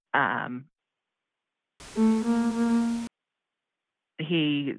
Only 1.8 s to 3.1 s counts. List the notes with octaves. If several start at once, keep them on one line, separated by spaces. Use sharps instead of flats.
A3
A#3
A#3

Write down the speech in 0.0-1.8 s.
um,